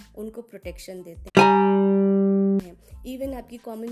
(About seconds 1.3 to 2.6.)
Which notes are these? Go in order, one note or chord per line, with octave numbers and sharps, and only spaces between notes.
G3 G#5 A#5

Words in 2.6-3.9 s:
हैं। इवन आपकी कॉमन